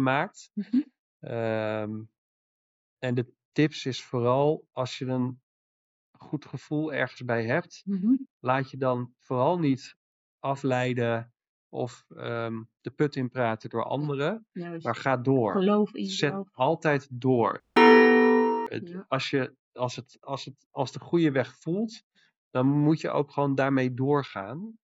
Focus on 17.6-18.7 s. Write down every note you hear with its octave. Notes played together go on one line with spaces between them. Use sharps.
B3 E4 G4 A4 A#5 A#6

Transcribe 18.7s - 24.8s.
Het- Ja. als, je, als, het, als, het, als de goede weg voelt, dan moet je ook gewoon daarmee doorgaan.